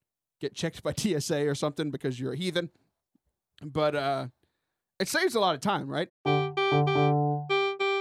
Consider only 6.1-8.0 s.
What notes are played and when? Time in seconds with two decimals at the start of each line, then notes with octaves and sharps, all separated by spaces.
6.26 D3 G4
6.57 G4
6.72 D3
6.87 G4
6.95 D3
7.50 G4
7.80 G4